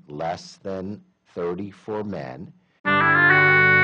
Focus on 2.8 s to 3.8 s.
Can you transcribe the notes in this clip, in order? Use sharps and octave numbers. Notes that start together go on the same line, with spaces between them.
G2 D3 G3 D4
E4
F4
G2 D3 G3 F#4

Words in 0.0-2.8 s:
less than 30 for men.